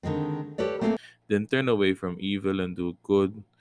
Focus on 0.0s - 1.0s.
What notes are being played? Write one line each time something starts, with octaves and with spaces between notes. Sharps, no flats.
D3 D#3 G#3 C4
G4 A4 B4 C#5 D5
A3 A#3 C4 A4 F5 G#5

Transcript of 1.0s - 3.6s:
Then turn away from evil and do good,